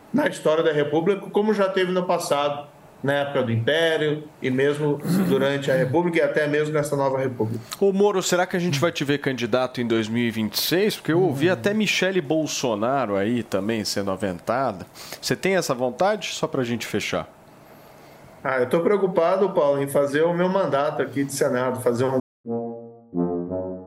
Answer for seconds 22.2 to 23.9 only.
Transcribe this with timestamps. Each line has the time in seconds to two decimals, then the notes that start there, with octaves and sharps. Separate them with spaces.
22.46 A#2
23.14 F2
23.47 F#2